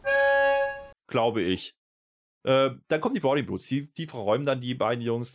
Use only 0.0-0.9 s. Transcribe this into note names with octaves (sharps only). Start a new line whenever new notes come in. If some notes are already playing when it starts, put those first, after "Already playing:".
C#5 G#5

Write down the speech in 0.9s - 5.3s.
glaube ich. Äh, dann kommen die Brawling Brutes, die, die verräumen dann die beiden Jungs.